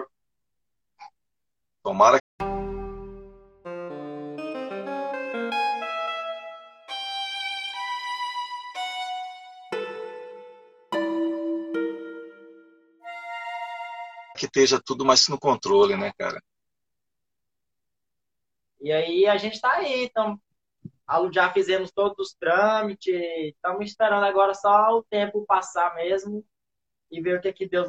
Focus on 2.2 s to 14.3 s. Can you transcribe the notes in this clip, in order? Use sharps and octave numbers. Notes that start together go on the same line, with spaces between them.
E1 G3
F3
D3
D#4
C4
G3
C#4
C5
A#3
G#5
E5
E5
G5
B5
F#5
A4 B4
E4 D5 B5
A#4
F5 A#5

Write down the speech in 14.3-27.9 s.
que esteja tudo mais no controle, né, cara? E aí a gente está aí, então já fizemos todos os trâmites, estamos esperando agora só o tempo passar mesmo e ver o que, que Deus